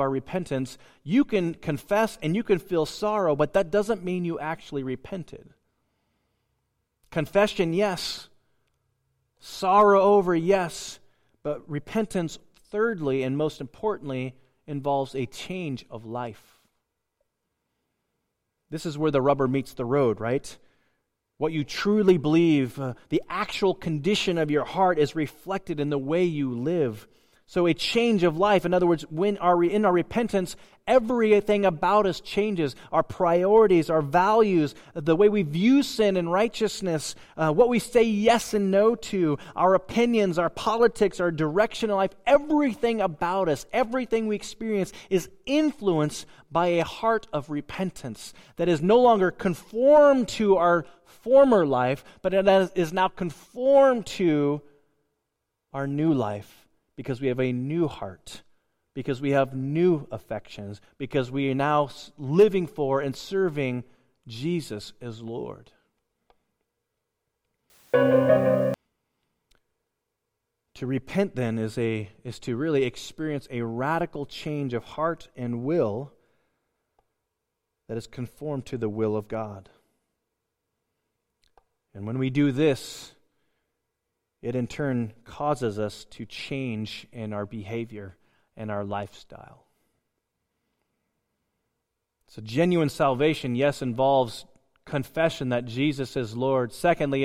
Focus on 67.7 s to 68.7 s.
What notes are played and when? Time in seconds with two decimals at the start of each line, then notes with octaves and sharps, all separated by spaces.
67.94 C3 B4 C#5
68.11 C5 D5
68.29 G3 C#5 D#5
68.46 C5 D5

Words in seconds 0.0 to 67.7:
our repentance, you can confess and you can feel sorrow, but that doesn't mean you actually repented. Confession, yes. Sorrow over, yes. But repentance, thirdly, and most importantly, involves a change of life. This is where the rubber meets the road, right? What you truly believe, uh, the actual condition of your heart is reflected in the way you live. So a change of life. In other words, when our, in our repentance, everything about us changes. Our priorities, our values, the way we view sin and righteousness, uh, what we say yes and no to, our opinions, our politics, our direction in life, everything about us, everything we experience is influenced by a heart of repentance that is no longer conformed to our former life, but it is now conformed to our new life because we have a new heart, because we have new affections, because we are now living for and serving Jesus as Lord.